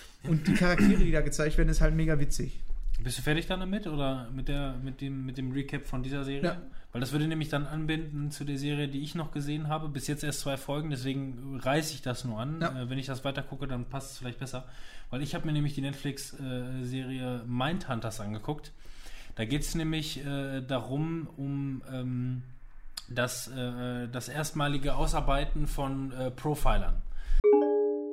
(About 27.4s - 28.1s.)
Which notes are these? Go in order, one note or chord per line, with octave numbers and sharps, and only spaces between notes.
G#4
D4
D5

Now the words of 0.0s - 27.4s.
Und die Charaktere, die da gezeigt werden, ist halt mega witzig. Bist du fertig dann damit oder mit der mit dem mit dem Recap von dieser Serie? Ja. Weil das würde nämlich dann anbinden zu der Serie, die ich noch gesehen habe. Bis jetzt erst zwei Folgen, deswegen reiße ich das nur an. Ja. Äh, wenn ich das weiter gucke, dann passt es vielleicht besser. Weil ich habe mir nämlich die Netflix-Serie Mindhunters angeguckt. Da geht es nämlich äh, darum, um ähm, das, äh, das erstmalige Ausarbeiten von äh, Profilern.